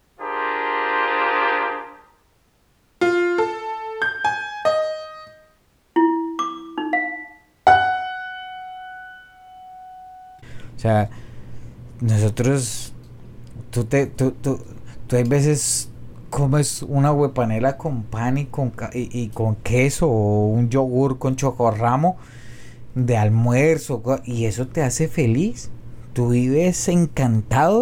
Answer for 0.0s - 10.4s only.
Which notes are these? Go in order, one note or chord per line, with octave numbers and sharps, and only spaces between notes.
D4 F4 G4 G#4 A#4 C5
F4
A4
G6
G#5
D#5
E4
D6
D#4
F5
F#5 F#6